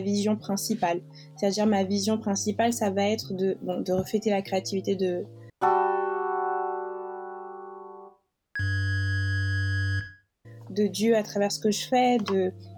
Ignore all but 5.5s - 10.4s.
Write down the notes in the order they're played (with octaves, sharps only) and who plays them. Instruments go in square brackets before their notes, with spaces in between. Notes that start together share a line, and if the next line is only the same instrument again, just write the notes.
[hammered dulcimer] G3 F#4 A4
[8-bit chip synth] G2 G#6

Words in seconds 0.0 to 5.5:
vision principale. C'est-à-dire ma vision principale, ça va être de, bon, de refléter la créativité de,